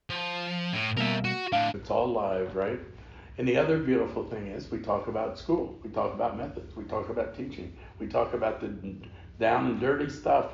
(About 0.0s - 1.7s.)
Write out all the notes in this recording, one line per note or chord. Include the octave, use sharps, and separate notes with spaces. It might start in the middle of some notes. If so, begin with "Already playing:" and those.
F3
A2
B2 G3 A#3 A#4 E5
F#4
A2 D4 F5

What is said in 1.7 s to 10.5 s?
It's all live, right? And the other beautiful thing is we talk about school. We talk about methods. We talk about teaching. We talk about the down and dirty stuff.